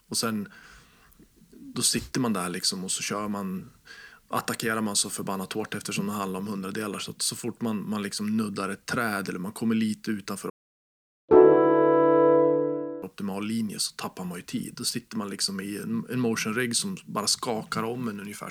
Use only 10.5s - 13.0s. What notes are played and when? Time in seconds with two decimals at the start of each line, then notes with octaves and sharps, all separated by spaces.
11.31 D3 D#4 E4 F#4 A4 B4